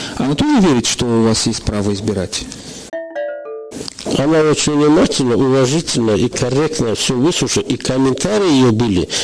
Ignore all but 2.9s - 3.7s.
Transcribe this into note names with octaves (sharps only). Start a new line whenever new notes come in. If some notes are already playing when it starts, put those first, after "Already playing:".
E4 E5
E4
D5 F5
C5
A4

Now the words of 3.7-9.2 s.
Она очень внимательно, уважительно и корректно все выслушала, и комментарии ее были